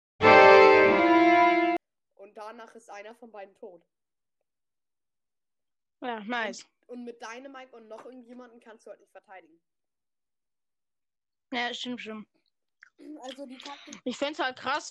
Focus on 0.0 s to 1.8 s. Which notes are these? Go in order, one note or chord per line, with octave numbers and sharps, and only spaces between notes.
D#4 G4 A4 C5 D5
E4 F4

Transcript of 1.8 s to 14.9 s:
und danach ist einer von beiden tot. Ja, nice. Und mit Dynamite und noch irgendjemanden kannst du halt nicht verteidigen. Ja, stimmt schon. Also die Taktik. Ich find's halt krass,